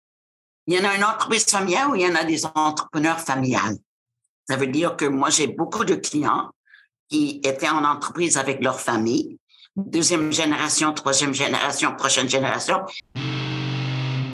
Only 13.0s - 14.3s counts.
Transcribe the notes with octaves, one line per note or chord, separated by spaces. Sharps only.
C3 D#4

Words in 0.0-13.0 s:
Il y en a une entreprise familiale ou il y en a des entrepreneurs familiales? Ça veut dire que moi, j'ai beaucoup de clients qui étaient en entreprise avec leur famille, deuxième génération, troisième génération, prochaine génération,